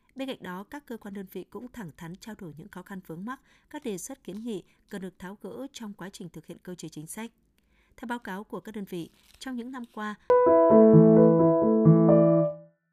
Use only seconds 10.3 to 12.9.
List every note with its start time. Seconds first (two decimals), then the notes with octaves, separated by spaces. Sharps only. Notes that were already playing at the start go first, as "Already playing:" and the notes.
Already playing: B4
10.46 E4
10.70 A3
10.93 E3
11.16 B4
11.39 E4
11.62 A3
11.85 E3
12.09 D5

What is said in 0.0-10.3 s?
Bên cạnh đó, các cơ quan đơn vị cũng thẳng thắn trao đổi những khó khăn vướng mắc, các đề xuất kiến nghị cần được tháo gỡ trong quá trình thực hiện cơ chế chính sách. Theo báo cáo của các đơn vị, trong những năm qua,